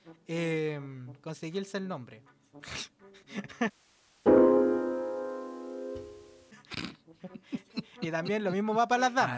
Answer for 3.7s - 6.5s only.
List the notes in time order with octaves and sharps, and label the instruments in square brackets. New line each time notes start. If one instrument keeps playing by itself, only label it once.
[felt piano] C4 D#4 F4 G#4 B4